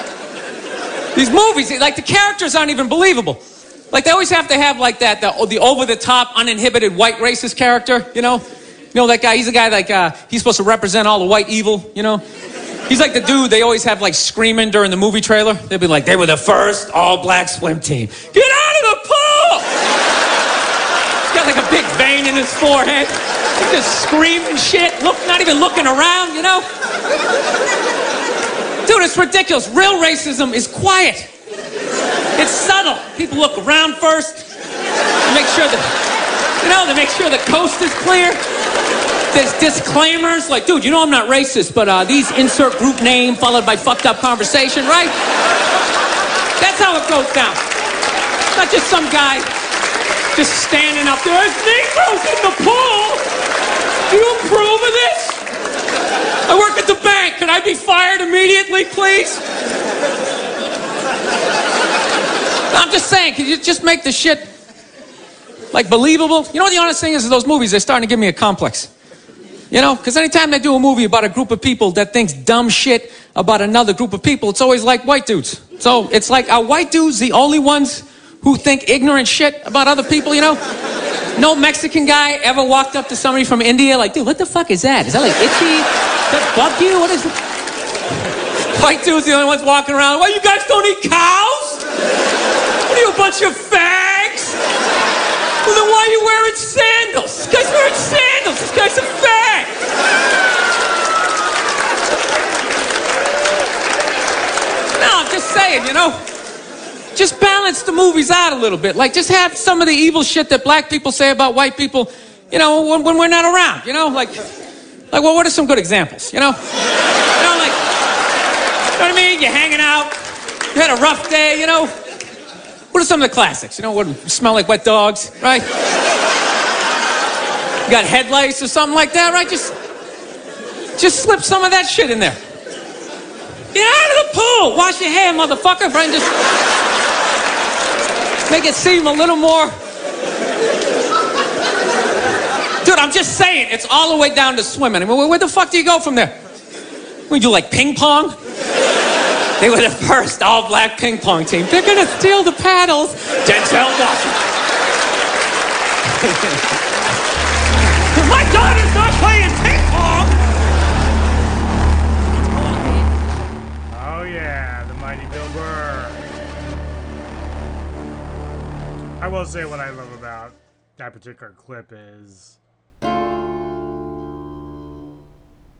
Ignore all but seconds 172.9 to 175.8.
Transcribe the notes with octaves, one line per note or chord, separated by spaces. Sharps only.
D2 F4 A4